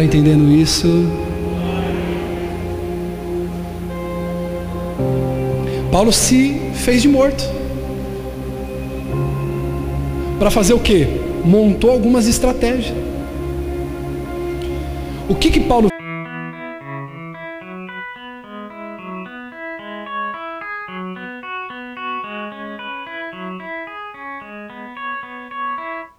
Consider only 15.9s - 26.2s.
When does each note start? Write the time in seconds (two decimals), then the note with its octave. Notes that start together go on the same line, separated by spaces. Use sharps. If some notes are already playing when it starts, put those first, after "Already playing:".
Already playing: E4
15.99 E3
16.25 B3
16.53 E4
16.81 C#3
17.08 E3
17.34 E4
17.61 F#3
17.89 B4
18.16 B3
18.44 G#3
18.70 E4
18.99 F#3
19.26 B3
19.52 E4
19.79 G#3
20.06 C#5
20.34 E4
20.61 G#4
20.88 F#3
21.16 B3
21.43 F#4
21.70 B3
21.97 F#4
22.24 G#3
22.52 C#4
22.79 B4
23.07 E4
23.33 F#3
23.60 E4
23.87 G#4
24.14 C#4
24.41 G#3
24.70 B3
24.97 C#5
25.23 B3
25.51 C#5
25.78 E4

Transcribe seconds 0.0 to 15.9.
entendendo isso? Paulo se fez de morto. Para fazer o que? Montou algumas estratégias. O que que Paulo